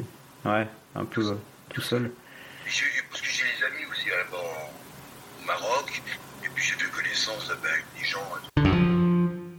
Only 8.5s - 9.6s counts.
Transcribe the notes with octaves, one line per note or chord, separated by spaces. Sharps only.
D3
F#2
F3